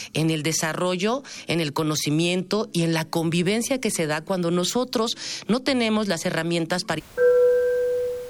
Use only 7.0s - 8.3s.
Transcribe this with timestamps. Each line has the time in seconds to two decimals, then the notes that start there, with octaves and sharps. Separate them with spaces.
7.17 B4 G6